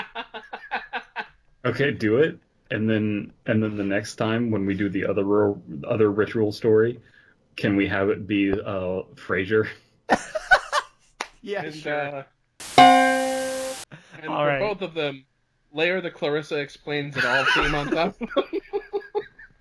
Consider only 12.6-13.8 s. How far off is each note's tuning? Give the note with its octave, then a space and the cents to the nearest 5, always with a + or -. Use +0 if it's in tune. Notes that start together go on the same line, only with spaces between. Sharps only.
C4 +5 F#5 -30